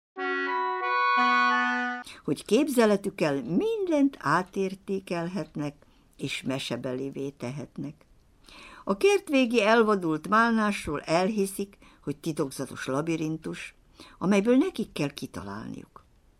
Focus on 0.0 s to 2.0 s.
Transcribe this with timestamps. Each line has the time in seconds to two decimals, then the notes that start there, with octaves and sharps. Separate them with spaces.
0.18 C#4 F#4
0.47 B5
0.82 B4 C#6
1.18 B3
1.50 A5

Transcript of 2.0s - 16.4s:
hogy képzeletükkel mindent átértékelhetnek, és mesebelévé tehetnek. A kertvégi elvadult málnásról elhiszik, hogy titokzatos labirintus, amelyből nekik kell kitalálniuk.